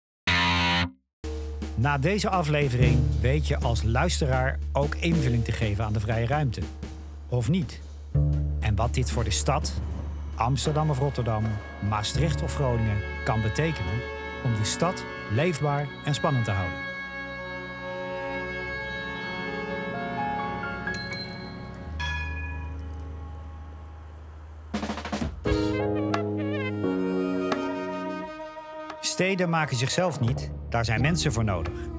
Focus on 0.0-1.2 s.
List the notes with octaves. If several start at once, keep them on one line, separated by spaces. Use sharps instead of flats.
F2